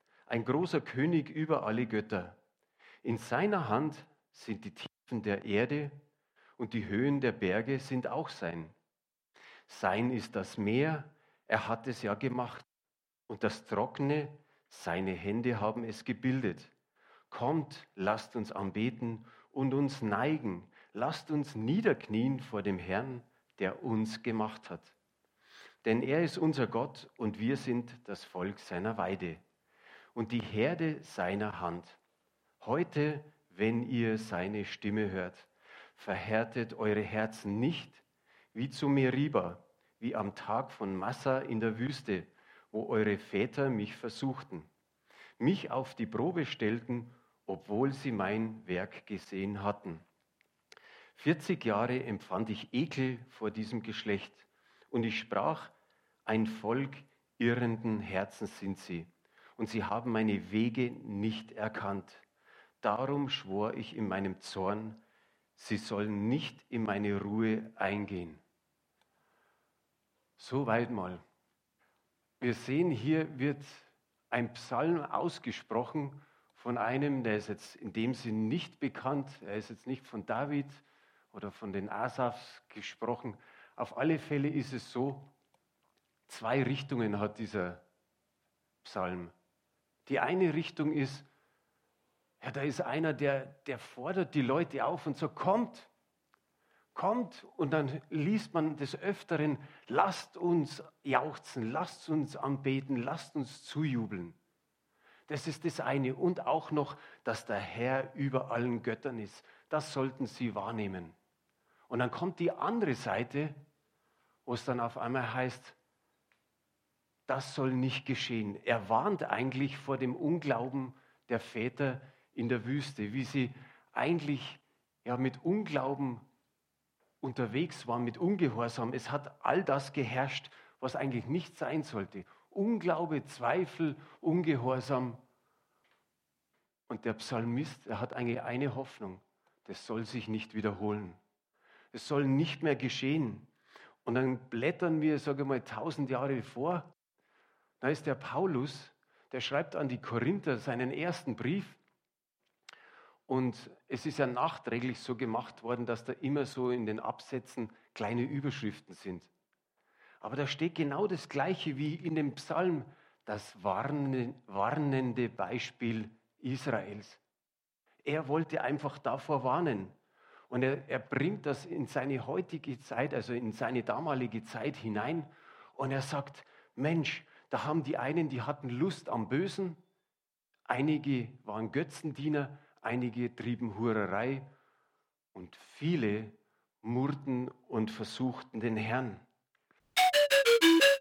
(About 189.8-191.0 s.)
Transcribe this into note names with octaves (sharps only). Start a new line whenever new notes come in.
F#5
D5
C#5
A#4
E4
C#5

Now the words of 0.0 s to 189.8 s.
ein großer König über alle Götter. In seiner Hand sind die Tiefen der Erde und die Höhen der Berge sind auch sein. Sein ist das Meer er hat es ja gemacht. Und das Trockene, seine Hände haben es gebildet. Kommt, lasst uns anbeten und uns neigen. Lasst uns niederknien vor dem Herrn, der uns gemacht hat. Denn er ist unser Gott und wir sind das Volk seiner Weide und die Herde seiner Hand. Heute, wenn ihr seine Stimme hört, verhärtet eure Herzen nicht wie zu Meriba, wie am Tag von Massa in der Wüste, wo eure Väter mich versuchten, mich auf die Probe stellten, obwohl sie mein Werk gesehen hatten. 40 Jahre empfand ich Ekel vor diesem Geschlecht und ich sprach, ein Volk irrenden Herzens sind sie und sie haben meine Wege nicht erkannt. Darum schwor ich in meinem Zorn, sie sollen nicht in meine Ruhe eingehen. So weit mal. Wir sehen, hier wird ein Psalm ausgesprochen von einem, der ist jetzt in dem Sinn nicht bekannt. Er ist jetzt nicht von David oder von den Asafs gesprochen. Auf alle Fälle ist es so, zwei Richtungen hat dieser Psalm. Die eine Richtung ist, ja, da ist einer, der, der fordert die Leute auf und sagt, kommt, kommt und dann liest man des Öfteren, lasst uns jauchzen, lasst uns anbeten, lasst uns zujubeln. Das ist das eine. Und auch noch, dass der Herr über allen Göttern ist. Das sollten Sie wahrnehmen. Und dann kommt die andere Seite, wo es dann auf einmal heißt, das soll nicht geschehen. Er warnt eigentlich vor dem Unglauben der Väter in der Wüste, wie sie eigentlich ja, mit Unglauben unterwegs waren mit Ungehorsam. Es hat all das geherrscht, was eigentlich nicht sein sollte. Unglaube, Zweifel, Ungehorsam. Und der Psalmist, er hat eigentlich eine Hoffnung. Das soll sich nicht wiederholen. Es soll nicht mehr geschehen. Und dann blättern wir, sage ich mal, tausend Jahre vor. Da ist der Paulus, der schreibt an die Korinther seinen ersten Brief. Und es ist ja nachträglich so gemacht worden, dass da immer so in den Absätzen kleine Überschriften sind. Aber da steht genau das Gleiche wie in dem Psalm, das warnende Beispiel Israels. Er wollte einfach davor warnen. Und er, er bringt das in seine heutige Zeit, also in seine damalige Zeit hinein. Und er sagt, Mensch, da haben die einen, die hatten Lust am Bösen. Einige waren Götzendiener, einige trieben Hurerei und viele murrten und versuchten den Herrn.